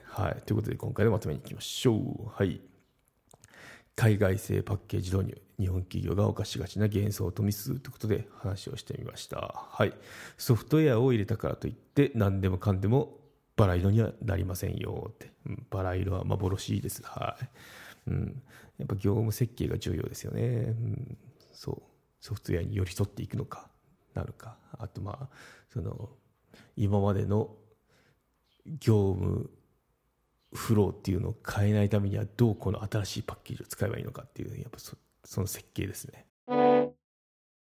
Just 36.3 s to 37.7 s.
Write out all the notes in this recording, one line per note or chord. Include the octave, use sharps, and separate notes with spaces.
D2 D3 B3